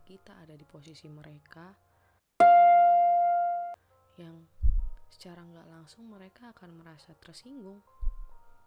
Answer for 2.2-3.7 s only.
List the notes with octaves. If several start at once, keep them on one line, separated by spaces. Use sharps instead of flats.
F5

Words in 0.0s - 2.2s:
kita ada di posisi mereka